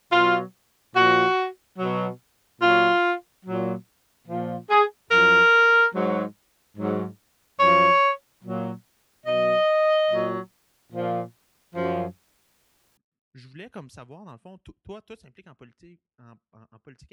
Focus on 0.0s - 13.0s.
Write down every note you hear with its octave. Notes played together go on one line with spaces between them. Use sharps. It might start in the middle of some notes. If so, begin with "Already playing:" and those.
B2 F#3 F4
A#2 F3 F#4
B2 F#3
A#2 F#3 F4
A#2 F#3
A#2 F3
G#4
F#2 F3 A#4
G#2 F#3
G#2 F#3
F#2 F3 C#5
A#2 F#3
B2 F#3 D#5
A#2 F#3
A#2 F3
F#2 F3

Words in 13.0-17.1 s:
je, voulais comme savoir, dans le fond, toi, toi, tu t'impliques en politique, en, politique